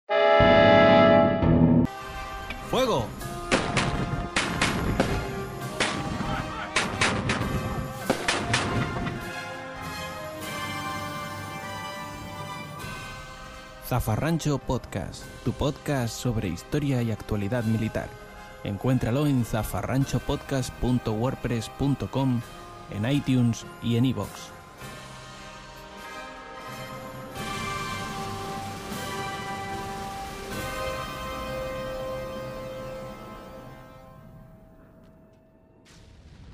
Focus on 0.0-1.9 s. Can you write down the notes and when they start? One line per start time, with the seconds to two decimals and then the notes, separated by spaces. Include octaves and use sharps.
0.11 G#4 D5 E5
0.40 G1 A2 F#3
1.42 D#1 E2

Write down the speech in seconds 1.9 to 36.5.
Fuego. Zafarrancho Podcast, tu podcast sobre historia y actualidad militar. Encuéntralo en zafarranchopodcast.wordpress.com, en iTunes y en iVoox.